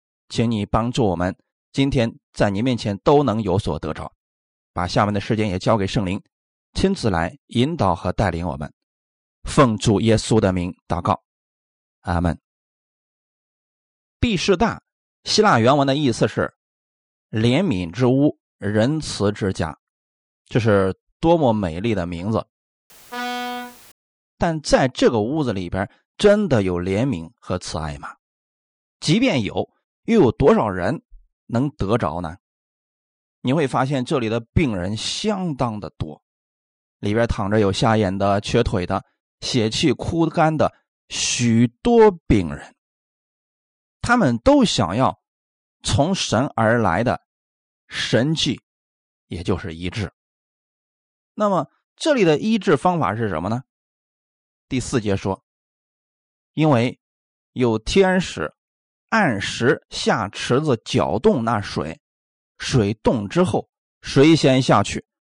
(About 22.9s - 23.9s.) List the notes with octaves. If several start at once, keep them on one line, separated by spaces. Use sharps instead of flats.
B3